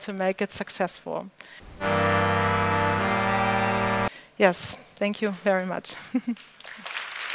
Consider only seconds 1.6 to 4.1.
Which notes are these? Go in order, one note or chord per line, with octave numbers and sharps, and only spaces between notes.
G2 E3 A#3 D4
E4
D4
A2 G3 A#3 F4
G4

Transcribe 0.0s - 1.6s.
to make it successful.